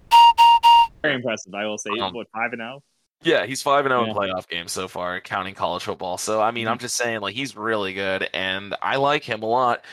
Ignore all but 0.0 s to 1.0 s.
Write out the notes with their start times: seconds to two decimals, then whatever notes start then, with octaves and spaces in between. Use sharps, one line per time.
0.12 A#5
0.38 A#5
0.63 A#5